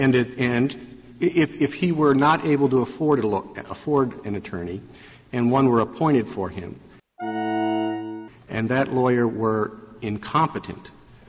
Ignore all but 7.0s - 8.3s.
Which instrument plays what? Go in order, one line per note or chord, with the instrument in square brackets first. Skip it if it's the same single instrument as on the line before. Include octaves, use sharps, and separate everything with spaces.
[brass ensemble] A2 E4 F#5 A#5